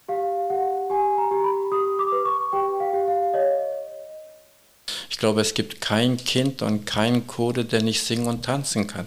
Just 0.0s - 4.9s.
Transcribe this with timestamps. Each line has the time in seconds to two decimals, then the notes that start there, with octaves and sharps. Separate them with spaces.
0.08 G4 F5
0.50 G4 F#5
0.90 G4 G#5
1.18 A#5
1.31 G4
1.44 B5
1.72 G4 D#6
1.99 D6
2.12 B4
2.25 C#6
2.53 G4 G5
2.80 F5
2.93 G4
3.08 F5
3.34 C#5 D#5